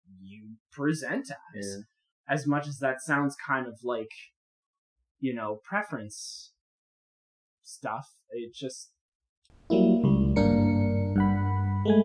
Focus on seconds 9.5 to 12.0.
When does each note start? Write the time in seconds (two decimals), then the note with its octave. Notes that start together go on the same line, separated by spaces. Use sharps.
9.70 F#3 G3 A#3 E4
10.04 C#2 G3
10.36 G#1 G2 A#3 D4 A#4 C#7
11.16 G2 F#5 B5
11.85 G#3 A3 G#5